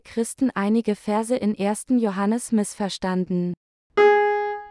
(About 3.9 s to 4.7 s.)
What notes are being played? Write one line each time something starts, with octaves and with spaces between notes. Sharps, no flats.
G#4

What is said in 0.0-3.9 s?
Christen einige Verse in 1. Johannes missverstanden.